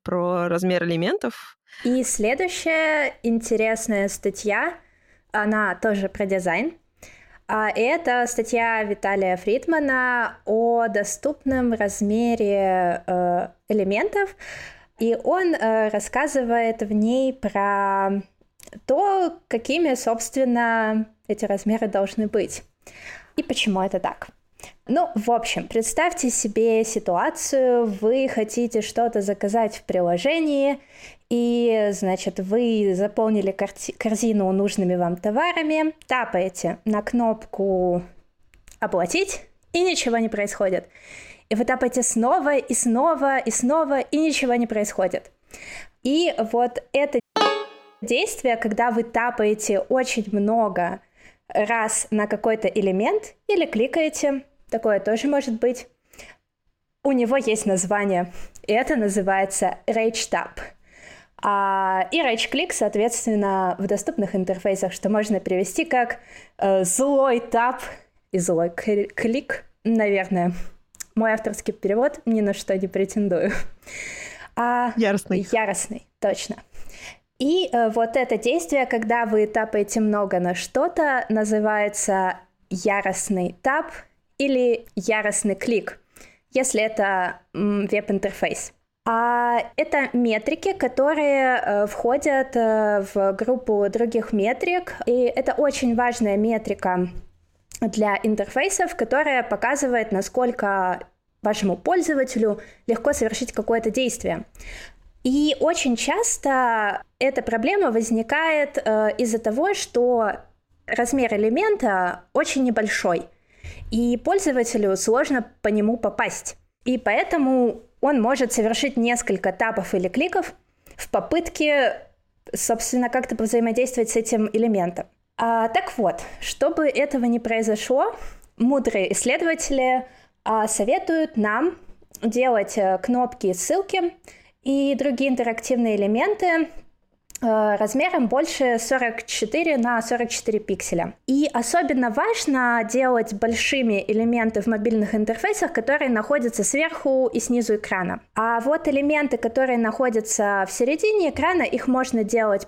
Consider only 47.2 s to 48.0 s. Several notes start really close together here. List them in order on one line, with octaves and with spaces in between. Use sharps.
A4 G#4 C#5